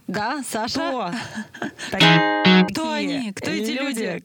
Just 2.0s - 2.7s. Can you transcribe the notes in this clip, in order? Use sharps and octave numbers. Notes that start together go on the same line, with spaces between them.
E3 D#4 G#4 C5
F#3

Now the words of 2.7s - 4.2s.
Кто они? Кто эти люди?